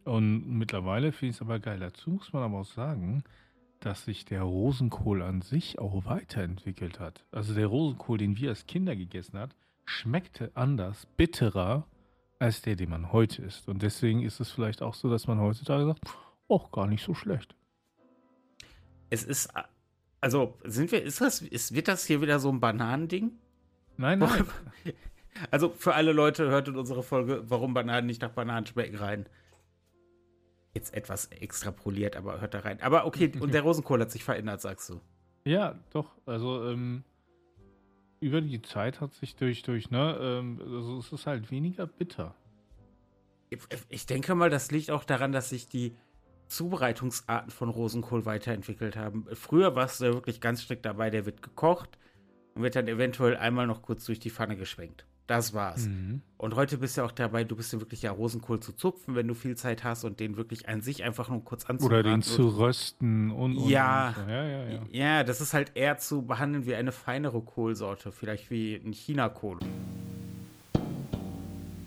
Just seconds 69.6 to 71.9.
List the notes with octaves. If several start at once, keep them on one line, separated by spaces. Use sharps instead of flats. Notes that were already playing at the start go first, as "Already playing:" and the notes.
F#2 A#2 D#3
C#3 F3 A3 A#3
A1 F#2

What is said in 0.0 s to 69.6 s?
Und mittlerweile finde ich es aber geil. Dazu muss man aber auch sagen, dass sich der Rosenkohl an sich auch weiterentwickelt hat. Also der Rosenkohl, den wir als Kinder gegessen haben, schmeckte anders, bitterer als der, den man heute isst. Und deswegen ist es vielleicht auch so, dass man heutzutage sagt, auch gar nicht so schlecht. Es ist, also sind wir, ist das, ist, wird das hier wieder so ein Bananending? Nein, nein. Also für alle Leute hört in unsere Folge, warum Bananen nicht nach Bananen schmecken rein. Jetzt etwas extrapoliert, aber hört da rein. Aber okay, und der Rosenkohl hat sich verändert, sagst du. Ja, doch. Also ähm, über die Zeit hat sich durch, durch, ne, ähm, also es ist halt weniger bitter. Ich denke mal, das liegt auch daran, dass sich die Zubereitungsarten von Rosenkohl weiterentwickelt haben. Früher war es ja wirklich ganz strikt dabei, der wird gekocht und wird dann eventuell einmal noch kurz durch die Pfanne geschwenkt. Das war's. Mhm. Und heute bist du ja auch dabei, du bist ja wirklich ja Rosenkohl zu zupfen, wenn du viel Zeit hast und den wirklich an sich einfach nur kurz anzubraten. Oder den zu rösten und, und ja, und so. ja, ja, ja. Ja, das ist halt eher zu behandeln wie eine feinere Kohlsorte, vielleicht wie ein Chinakohl